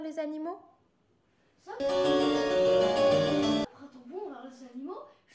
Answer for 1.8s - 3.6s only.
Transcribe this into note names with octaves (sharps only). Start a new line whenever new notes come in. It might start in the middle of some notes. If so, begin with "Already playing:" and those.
Already playing: C#4
F#3 D5
D3 C#5
A#3 C#5
D#4
F#3
A#2
G#3 D5
G2 C#5
D#3 D5
G2
A3 E5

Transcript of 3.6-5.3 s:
pour être bon envers les animaux, je